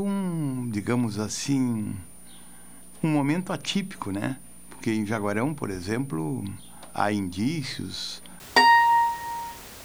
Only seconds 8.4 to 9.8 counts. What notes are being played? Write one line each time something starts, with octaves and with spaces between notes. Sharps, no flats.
A#5